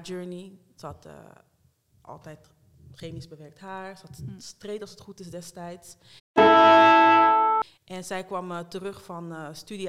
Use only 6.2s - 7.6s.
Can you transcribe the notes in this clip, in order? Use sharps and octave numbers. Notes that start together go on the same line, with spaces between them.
E4 A4